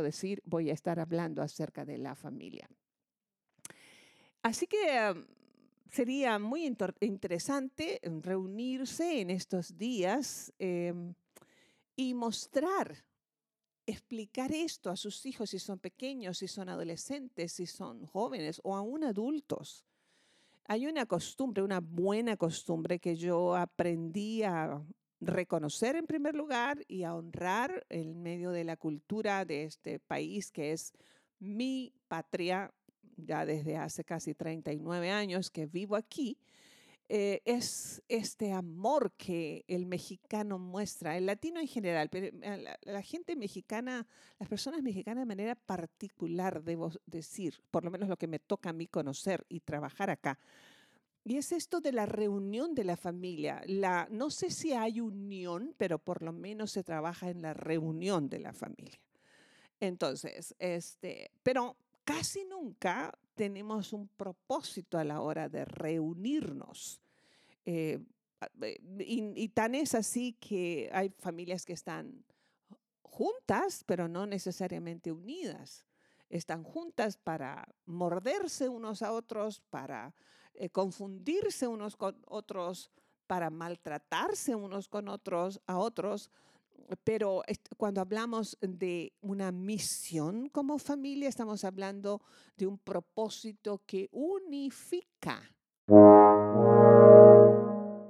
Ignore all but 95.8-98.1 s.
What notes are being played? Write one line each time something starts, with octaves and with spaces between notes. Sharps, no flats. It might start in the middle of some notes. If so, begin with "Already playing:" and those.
G#2
A#2 G#3